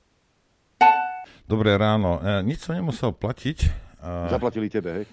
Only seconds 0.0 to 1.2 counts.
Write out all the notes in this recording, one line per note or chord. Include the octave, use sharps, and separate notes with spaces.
F#5 A5